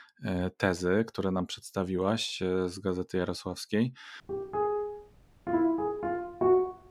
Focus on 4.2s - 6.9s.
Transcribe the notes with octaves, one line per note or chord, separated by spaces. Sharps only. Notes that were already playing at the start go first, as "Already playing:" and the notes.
G4
G#4
F4
E4
G#4
F4
F#4